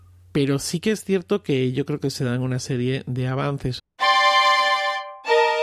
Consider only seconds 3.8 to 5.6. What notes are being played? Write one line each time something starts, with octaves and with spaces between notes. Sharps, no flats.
D5 G5 C6 A6
A#4 D#5 A5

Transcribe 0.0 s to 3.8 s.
pero sí que es cierto que yo creo que se dan una serie de avances